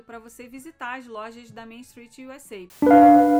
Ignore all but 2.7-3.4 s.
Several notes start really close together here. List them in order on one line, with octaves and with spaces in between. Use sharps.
D4 B4 F5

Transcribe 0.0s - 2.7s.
para você visitar as lojas da Main Street USA.